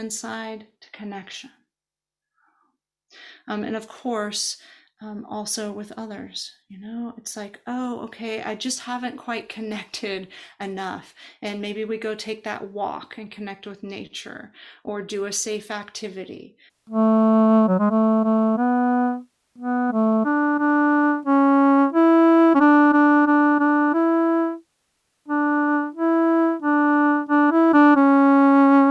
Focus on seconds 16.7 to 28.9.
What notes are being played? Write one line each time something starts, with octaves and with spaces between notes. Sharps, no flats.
A3
F#3
G#3
A3
A3
B3
B3
A3
D4
D4
C#4
E4
C#4
D4
D4
D4
D4
E4
D4
E4
D4
D4
E4
D4
C#4